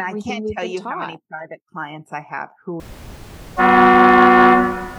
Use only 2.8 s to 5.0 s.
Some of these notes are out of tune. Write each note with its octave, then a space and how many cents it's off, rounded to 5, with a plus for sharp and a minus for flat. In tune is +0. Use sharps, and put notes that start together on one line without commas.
G3 -45 B3 +0 F#4 -45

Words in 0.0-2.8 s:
everything. I can't tell you taught. how many private clients I have who